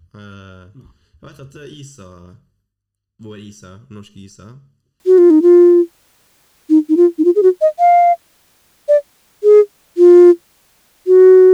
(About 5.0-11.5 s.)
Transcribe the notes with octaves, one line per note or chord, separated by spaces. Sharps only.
F#4
F4
D#4
F4
D#4
D#4
F4
D#4
F4
G#4
F#4
D#5
F5
D5
G#4
F4
F#4